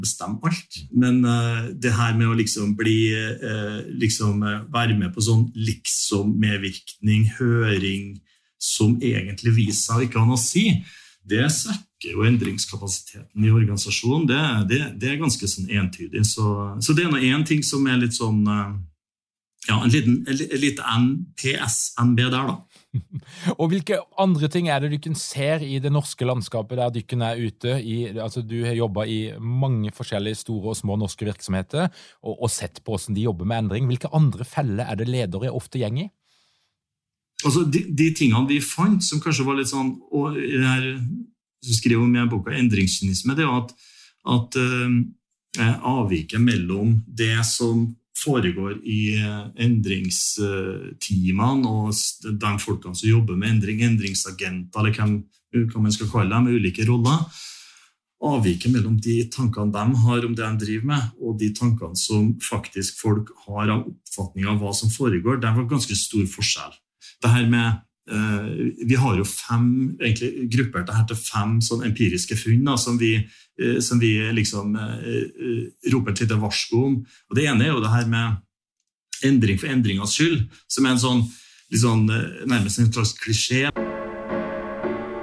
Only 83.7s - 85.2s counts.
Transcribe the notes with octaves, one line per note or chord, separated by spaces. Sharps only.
G#2 F3 A3 C#4
G#2 F3 A3 C#4
A#2 F#3 A3 D4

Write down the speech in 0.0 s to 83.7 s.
å bestemme alt. Men uh, det her med å liksom bli uh, liksom være med på sånn liksom-medvirkning, høring, som egentlig viser seg å ikke ha noe å si, det svekker jo endringskapasiteten i organisasjonen. Det, det, det er ganske sånn entydig. Så, så det er nå én ting som er litt sånn ja, en liten, en liten NPS-NB der, da. og hvilke andre ting er det dere ser i det norske landskapet der dere er ute? I, altså du har jobba i mange forskjellige store og små norske virksomheter og, og, sett på hvordan de jobber med endring. Hvilke andre feller er det ledere ofte går i? Altså, de, de, tingene vi fant, som kanskje var litt sånn og det her, som skriver om i boka, endringskynisme, det er at, at eh, avviket mellom det som foregår i eh, endringsteamene og de folkene som jobber med endring, endringsagenter, eller hvem, hva man skal kalle dem, med ulike roller. Avviket mellom de tankene de har om det de driver med, og de tankene som faktisk folk har av oppfatning av hva som foregår, det var ganske stor forskjell. Det her med vi har jo fem, egentlig gruppert det til fem sånn empiriske funn da, som vi Eh, som vi liksom eh, eh, roper et lite varsko om. Og Det ene er jo det her med endring for endringas skyld, som er en sånn, sånn nærmest en slags klisjé,